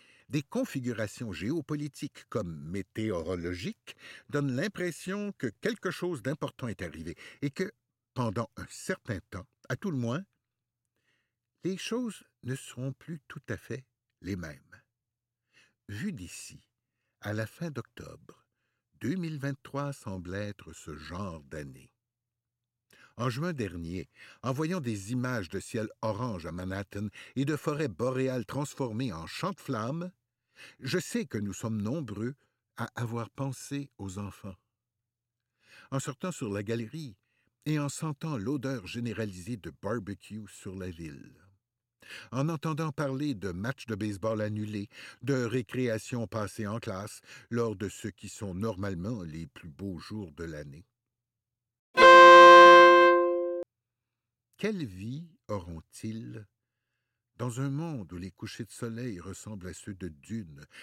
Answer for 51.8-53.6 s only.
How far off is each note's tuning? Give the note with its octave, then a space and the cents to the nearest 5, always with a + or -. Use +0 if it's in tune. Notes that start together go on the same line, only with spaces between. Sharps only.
F4 +0 C5 +0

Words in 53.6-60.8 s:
Quelle vie auront-ils dans un monde où les couchers de soleil ressemblent à ceux de dunes